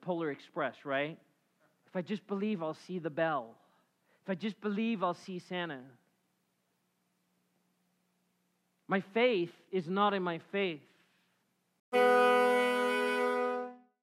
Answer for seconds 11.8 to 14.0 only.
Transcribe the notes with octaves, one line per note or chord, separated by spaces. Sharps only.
G#3 B3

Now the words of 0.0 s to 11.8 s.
Polar Express, right? If I just believe, I'll see the bell. If I just believe, I'll see Santa. My faith is not in my faith.